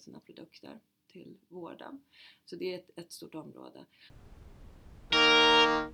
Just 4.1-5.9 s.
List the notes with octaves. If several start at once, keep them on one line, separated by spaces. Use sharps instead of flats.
D#3 A#3 A#4